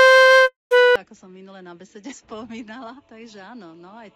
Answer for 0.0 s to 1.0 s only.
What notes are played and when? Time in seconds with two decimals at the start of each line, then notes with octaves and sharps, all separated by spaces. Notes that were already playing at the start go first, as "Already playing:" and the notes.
Already playing: C5
0.71 B4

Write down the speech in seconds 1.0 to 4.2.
ako som minule na besede spomínala. Takže áno, no aj